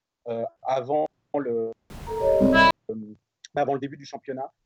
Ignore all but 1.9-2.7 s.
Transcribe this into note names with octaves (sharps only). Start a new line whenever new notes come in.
A4 A#4 A#5
G4 C#5 D#5
C2 G#2
E4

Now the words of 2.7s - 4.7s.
euh, début du championnat.